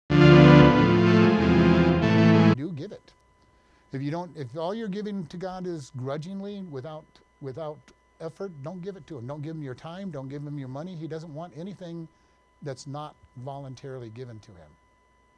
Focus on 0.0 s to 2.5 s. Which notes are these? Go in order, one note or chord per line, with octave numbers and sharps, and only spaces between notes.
D2 D3 F3
F4
B3
A2 F3
A3
G#3
E2 C3 F3
A2 E3 A3
A3
G#3